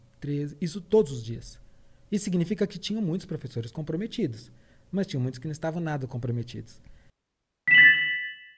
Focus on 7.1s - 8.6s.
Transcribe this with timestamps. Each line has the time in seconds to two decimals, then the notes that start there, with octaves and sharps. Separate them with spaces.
7.68 B6
7.71 E7
7.74 F#7
7.78 A6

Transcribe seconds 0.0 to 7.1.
13, isso todos os dias. Isso significa que tinham muitos professores comprometidos, mas tinham muitos que não estavam nada comprometidos.